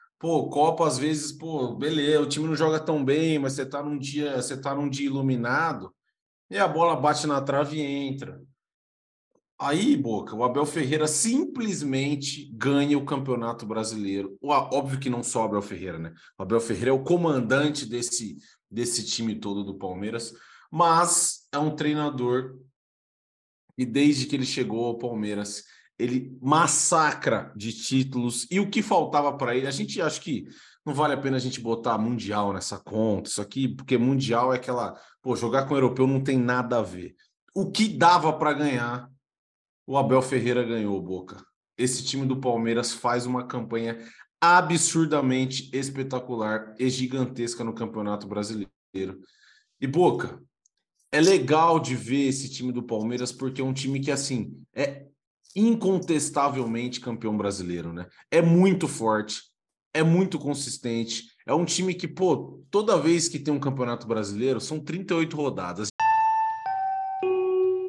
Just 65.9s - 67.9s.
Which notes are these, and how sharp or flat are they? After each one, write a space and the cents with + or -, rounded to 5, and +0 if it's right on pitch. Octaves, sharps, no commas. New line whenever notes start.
A5 +10
G5 -30
F#4 +10